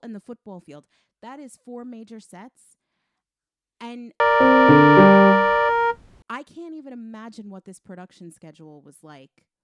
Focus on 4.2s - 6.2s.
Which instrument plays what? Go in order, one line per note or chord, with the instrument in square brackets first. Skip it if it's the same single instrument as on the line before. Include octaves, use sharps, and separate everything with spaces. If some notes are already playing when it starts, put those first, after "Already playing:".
Already playing: [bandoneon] A#4 D5
[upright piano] C4
D3
G3